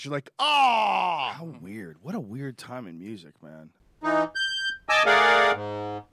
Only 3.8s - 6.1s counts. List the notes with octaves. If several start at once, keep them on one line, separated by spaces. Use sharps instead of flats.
E3 D#4
G6
D#5 G#5 A5 D6 E6
A3 G#4 A#4 D5 F5 F#5
G#2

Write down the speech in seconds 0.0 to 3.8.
You're like, oh. How weird. What a weird time in music, man.